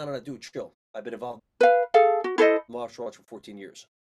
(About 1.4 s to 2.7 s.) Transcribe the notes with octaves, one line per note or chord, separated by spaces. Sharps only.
B4 F5
G#4 A4 F5
F#4
E4 A4 C5 D#5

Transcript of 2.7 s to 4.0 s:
in martial arts for 14 years.